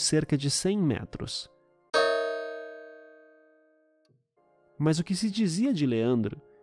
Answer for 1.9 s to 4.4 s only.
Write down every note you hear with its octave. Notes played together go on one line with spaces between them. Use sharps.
D#4 A#4 C#5 E5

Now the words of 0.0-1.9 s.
cerca de 100 metros.